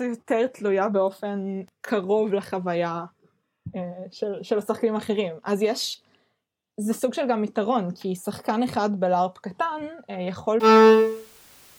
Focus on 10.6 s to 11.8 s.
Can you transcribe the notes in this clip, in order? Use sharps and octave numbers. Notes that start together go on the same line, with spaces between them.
A3 A4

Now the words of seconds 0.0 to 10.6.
יותר תלויה באופן קרוב לחוויה של, של השחקנים האחרים אז יש זה סוג של גם יתרון כי שחקן אחד בלארפ קטן אה, יכול